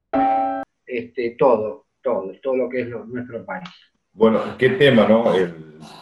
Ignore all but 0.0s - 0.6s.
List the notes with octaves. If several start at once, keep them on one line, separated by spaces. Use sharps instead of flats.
C#4 E5 G5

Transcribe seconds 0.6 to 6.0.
este, todo, todo, todo lo que es nuestro país. Bueno, qué tema, ¿no? El